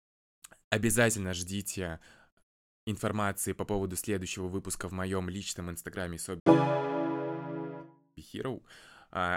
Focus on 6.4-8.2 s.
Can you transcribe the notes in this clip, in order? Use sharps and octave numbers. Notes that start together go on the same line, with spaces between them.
C#3 E3 E4 B4 D5 G#5